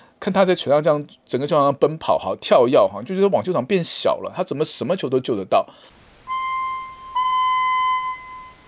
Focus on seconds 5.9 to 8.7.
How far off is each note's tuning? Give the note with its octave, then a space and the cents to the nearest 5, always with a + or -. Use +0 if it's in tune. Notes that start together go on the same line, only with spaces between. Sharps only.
C6 +0
C6 -40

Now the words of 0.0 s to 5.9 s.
看他在球场这样整个球场上奔跑，好，跳跃，哈，就觉得网球场变小了，他怎么什么球都救得到？